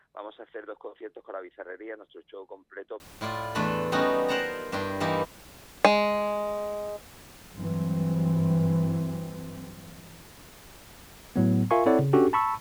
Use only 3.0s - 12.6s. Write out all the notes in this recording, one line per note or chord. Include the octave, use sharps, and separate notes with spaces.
A2 E4 F4 D5
E2 A3 D4 A4 B4 B5
G3 A3 B3 C#4 D#4 F#4
F4 A#4 C5 F#5 A5 A#5
G2 D4 E4 G5 C6
E3 G3 A#3 D#4 E4
G#3
G2 E3 F#3 C4
A2 F#3 B3
F4 A#4 E5 F5 G#5 C#6
C4 E4 A4 C#5 D5 F#5
C#3
C#4 D4 F#4 G4 A4
A5 B5 C#6 E6